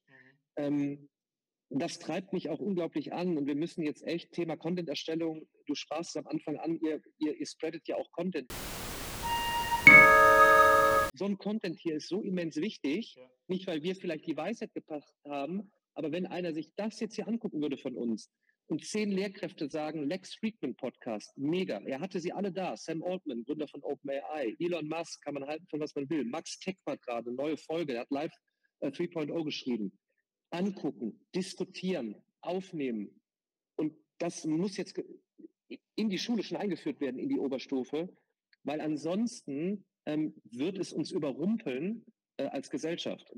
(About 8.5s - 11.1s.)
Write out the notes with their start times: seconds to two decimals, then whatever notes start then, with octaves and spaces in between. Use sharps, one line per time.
9.23 A#5
9.87 D#4 A4 C#5 D#6 C#7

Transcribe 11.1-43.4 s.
So ein Content hier ist so immens wichtig, ja. nicht weil wir vielleicht die Weisheit gebracht haben, aber wenn einer sich das jetzt hier angucken würde von uns und zehn Lehrkräfte sagen, Lex Friedman Podcast, mega, er hatte sie alle da, Sam Altman, Gründer von OpenAI, Elon Musk, kann man halten von was man will, Max Techbart gerade, neue Folge, er hat live äh, 3.0 geschrieben, angucken, diskutieren, aufnehmen, das muss jetzt in die Schule schon eingeführt werden, in die Oberstufe, weil ansonsten ähm, wird es uns überrumpeln äh, als Gesellschaft.